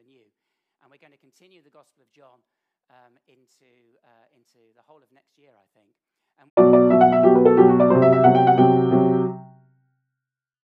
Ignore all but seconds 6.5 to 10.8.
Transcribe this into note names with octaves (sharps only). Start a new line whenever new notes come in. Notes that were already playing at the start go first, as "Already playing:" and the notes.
B2 F#3 D5
D5
B2 F#3 E5
F#5
E5
B2 F#3 G4
B4
A4
B2 F#3 G4
F#4
D5
C3 F#3 C5
E5
E5
C3 F#3 F#5
G5
F#5
C3 F#3 G5
C3 F#3